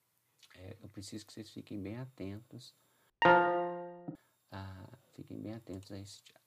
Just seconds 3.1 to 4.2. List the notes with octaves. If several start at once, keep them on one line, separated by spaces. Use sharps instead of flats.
F3 A#5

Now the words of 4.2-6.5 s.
a, fiquem bem atentos a esse,